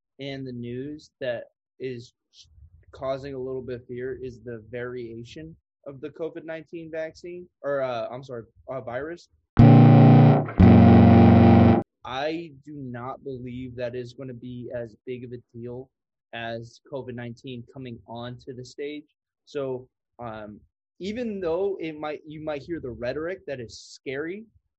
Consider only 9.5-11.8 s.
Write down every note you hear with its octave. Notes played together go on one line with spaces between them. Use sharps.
A#2 D3
F#2 A#2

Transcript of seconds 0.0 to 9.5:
in the news that is causing a little bit of fear is the variation of the COVID nineteen vaccine or uh, I'm sorry, uh, virus.